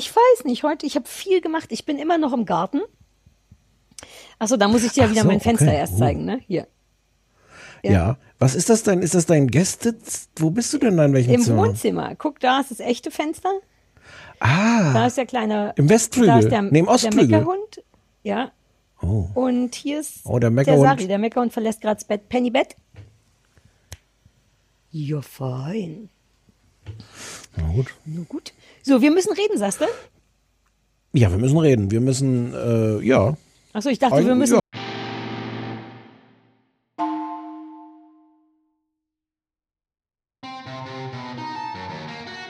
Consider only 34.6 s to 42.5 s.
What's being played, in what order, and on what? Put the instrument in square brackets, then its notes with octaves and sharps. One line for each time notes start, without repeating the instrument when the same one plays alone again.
[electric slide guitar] A#2 E3 A3 C4 G4
[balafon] D#4 F5 A5 C6
[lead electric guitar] C4
C3
C3
B2
D#4
A5
F#2
D#2
A#3
F#4